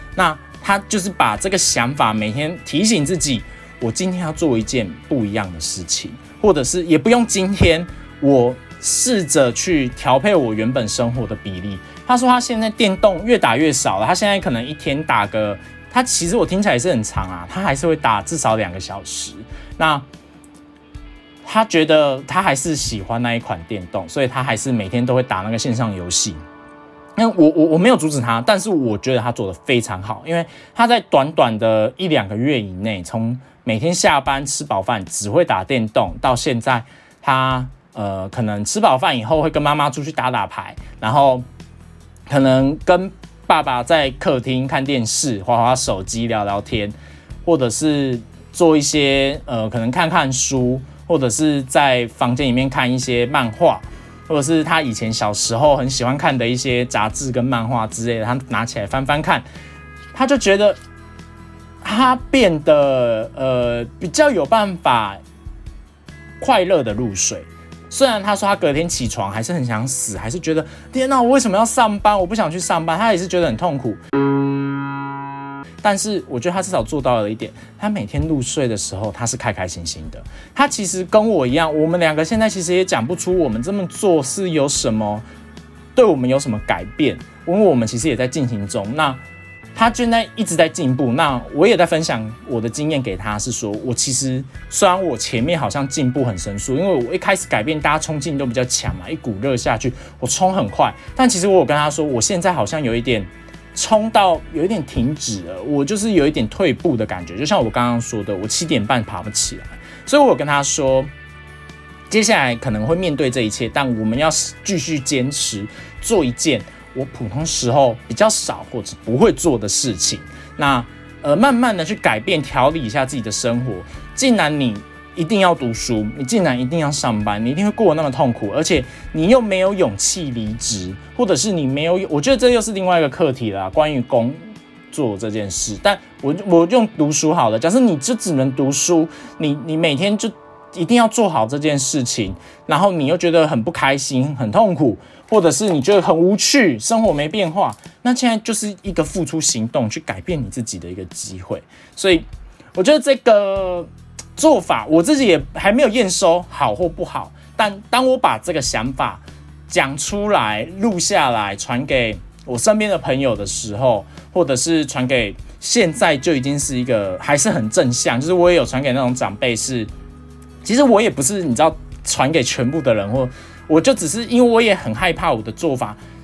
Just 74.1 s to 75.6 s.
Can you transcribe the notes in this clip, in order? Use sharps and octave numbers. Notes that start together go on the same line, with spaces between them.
C#3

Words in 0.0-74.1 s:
那他就是把这个想法每天提醒自己，我今天要做一件不一样的事情，或者是也不用今天，我试着去调配我原本生活的比例。他说他现在电动越打越少了，他现在可能一天打个。他其实我听起来也是很长啊，他还是会打至少两个小时。那他觉得他还是喜欢那一款电动，所以他还是每天都会打那个线上游戏。那我我我没有阻止他，但是我觉得他做的非常好，因为他在短短的一两个月以内，从每天下班吃饱饭只会打电动，到现在他呃可能吃饱饭以后会跟妈妈出去打打牌，然后可能跟。爸爸在客厅看电视、划划手机、聊聊天，或者是做一些呃，可能看看书，或者是在房间里面看一些漫画，或者是他以前小时候很喜欢看的一些杂志跟漫画之类的，他拿起来翻翻看，他就觉得他变得呃比较有办法快乐的入睡。虽然他说他隔天起床还是很想死，还是觉得天哪，我为什么要上班？我不想去上班。他也是觉得很痛苦，